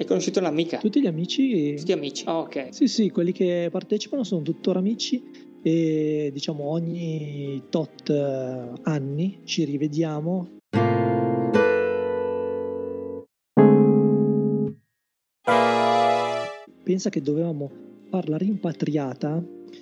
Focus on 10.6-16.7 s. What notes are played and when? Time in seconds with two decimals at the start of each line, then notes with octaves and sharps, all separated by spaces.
10.73 A2 C3 A#3 F4
11.53 F#2 A#3 A4 B4
13.57 D3 G#3 A3 C4 G#4
15.47 A#2 A#3 G#4 B4 D5 E5 F5 B5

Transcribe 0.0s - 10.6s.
Hai conosciuto un'amica? Tutti gli amici. Tutti amici, oh, ok. Sì, sì, quelli che partecipano sono tuttora amici e diciamo ogni tot eh, anni ci rivediamo.